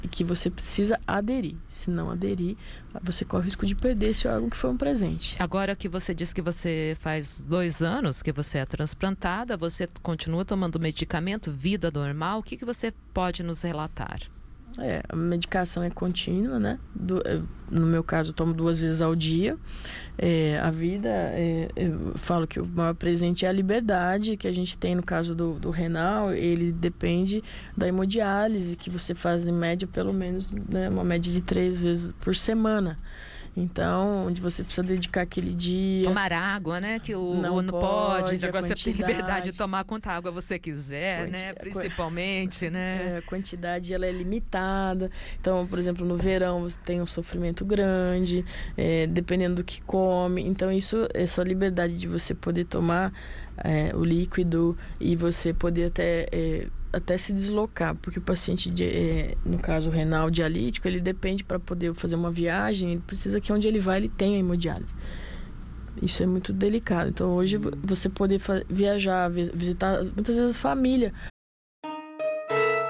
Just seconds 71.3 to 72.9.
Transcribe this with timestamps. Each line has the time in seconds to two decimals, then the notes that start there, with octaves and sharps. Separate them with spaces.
71.84 D#4
72.19 D#5
72.50 C#3 A4 A#4 E5